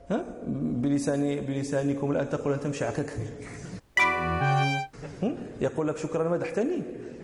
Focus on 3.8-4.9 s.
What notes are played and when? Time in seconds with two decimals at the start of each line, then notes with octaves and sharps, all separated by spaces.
3.97 E2 F#4 D5 B5 D6
4.41 C#3 G5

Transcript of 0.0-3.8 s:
بلسان بلسانكم الآن تقول أنت مشعكك